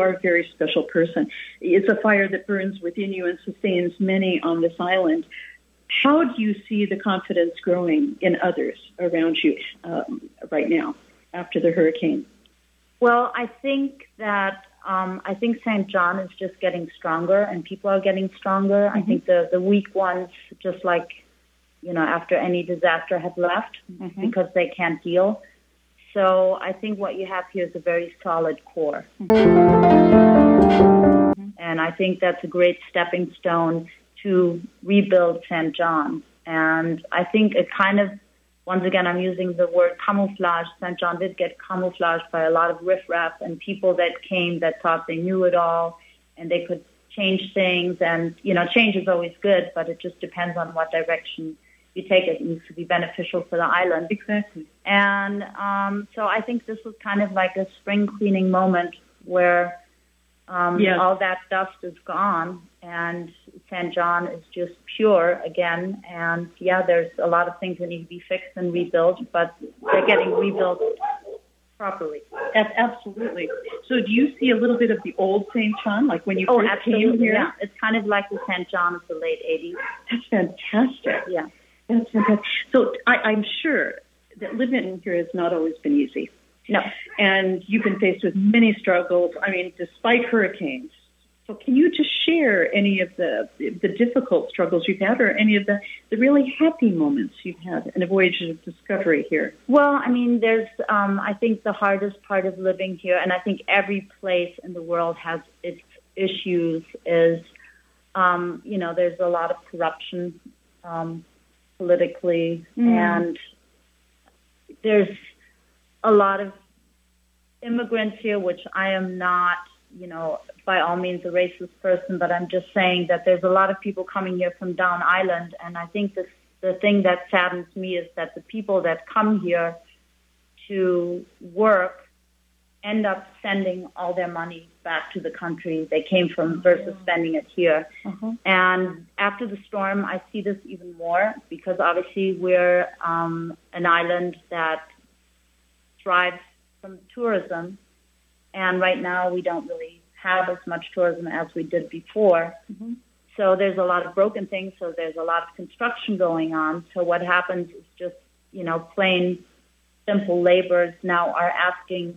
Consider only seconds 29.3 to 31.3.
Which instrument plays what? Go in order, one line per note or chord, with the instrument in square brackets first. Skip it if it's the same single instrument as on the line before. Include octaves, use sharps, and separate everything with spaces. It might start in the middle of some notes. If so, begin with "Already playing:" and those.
Already playing: [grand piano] A3 [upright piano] A4
[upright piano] G4
[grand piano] F3
[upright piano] F4
[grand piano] F3
[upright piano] A4
F4
[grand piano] A3 [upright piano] D#4
[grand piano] A3
D4
G3
G3
D4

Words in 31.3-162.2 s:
and I think that's a great stepping stone to rebuild St. John. And I think it kind of once again, I'm using the word camouflage. St. John did get camouflaged by a lot of riffraff and people that came that thought they knew it all and they could change things. And, you know, change is always good, but it just depends on what direction you take it. It needs to be beneficial for the island. Exactly. And um, so I think this was kind of like a spring cleaning moment where um, Yes. all that dust is gone and St. John is just pure again. And yeah, there's a lot of things that need to be fixed and rebuilt, but they're getting rebuilt properly. Absolutely. So, do you see a little bit of the old St. John, like when you Oh, first came absolutely. here? Yeah, it's kind of like the St. John of the late 80s. That's fantastic. Yeah. That's fantastic. So, I, I'm sure that living here has not always been easy. No. and you've been faced with many struggles. I mean, despite hurricanes. So, can you just share any of the the difficult struggles you've had, or any of the the really happy moments you've had in a voyage of discovery here? Well, I mean, there's, um, I think the hardest part of living here, and I think every place in the world has its issues, is, um, you know, there's a lot of corruption um, politically, and there's a lot of immigrants here, which I am not you know, by all means a racist person, but I'm just saying that there's a lot of people coming here from down island, and I think this, the thing that saddens me is that the people that come here to work end up sending all their money back to the country they came from versus spending it here. Uh-huh. And after the storm, I see this even more because obviously we're um, an island that thrives from tourism, and right now we don't really have as much tourism as we did before. Mhm. So there's a lot of broken things. So there's a lot of construction going on. So what happens is just you know plain simple laborers now are asking